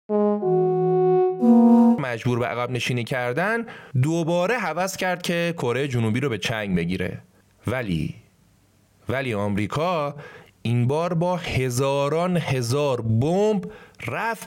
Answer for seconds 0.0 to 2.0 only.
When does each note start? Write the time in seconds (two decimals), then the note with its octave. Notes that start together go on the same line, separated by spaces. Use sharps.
0.10 G#3
0.43 E3 F#4
1.41 A#3 B3